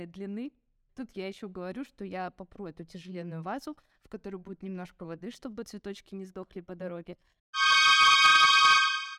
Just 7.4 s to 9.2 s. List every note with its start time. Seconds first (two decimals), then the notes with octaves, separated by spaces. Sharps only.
7.52 C#6 D#6 G6